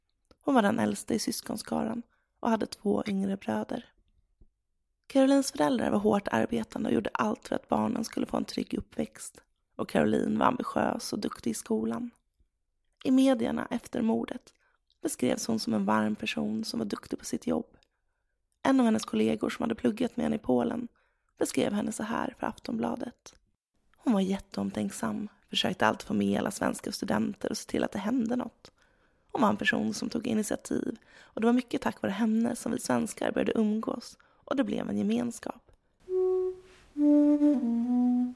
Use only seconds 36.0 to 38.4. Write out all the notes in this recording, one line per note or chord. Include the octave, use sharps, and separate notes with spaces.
F#4
D4
D4
B3
A#3
B3